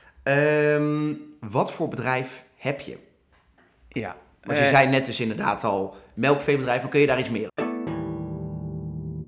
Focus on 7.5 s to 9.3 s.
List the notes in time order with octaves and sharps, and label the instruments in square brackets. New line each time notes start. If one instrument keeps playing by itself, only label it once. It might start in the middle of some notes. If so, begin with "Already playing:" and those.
[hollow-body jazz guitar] A3 B3 E4 A4 D5
D#2 A2 E3 G3